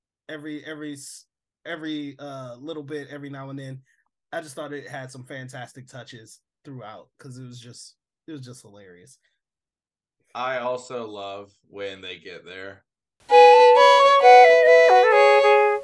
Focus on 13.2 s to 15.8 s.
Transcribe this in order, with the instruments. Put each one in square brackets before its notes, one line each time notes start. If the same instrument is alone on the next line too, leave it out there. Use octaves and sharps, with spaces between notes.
[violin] B4 [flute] G#5
[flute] A5
[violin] C#5 [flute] B5
[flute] C#6
[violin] B4 [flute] F#5
[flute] E5
D#5
[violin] B4 [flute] E5
[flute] F#4
A4
[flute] G#4 [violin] C#5
[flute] G#4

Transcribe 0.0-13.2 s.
every every every uh little bit every now and then. I just thought it had some fantastic touches throughout because it was just it was just hilarious. I also love when they get there.